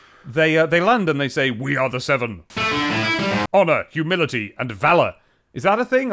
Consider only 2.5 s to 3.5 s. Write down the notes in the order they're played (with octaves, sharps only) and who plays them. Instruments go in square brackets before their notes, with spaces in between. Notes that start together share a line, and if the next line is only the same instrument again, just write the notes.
[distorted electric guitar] A3
D3
A2
E4
G3
G#2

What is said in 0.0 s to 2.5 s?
They uh, they land and they say, "We are the seven.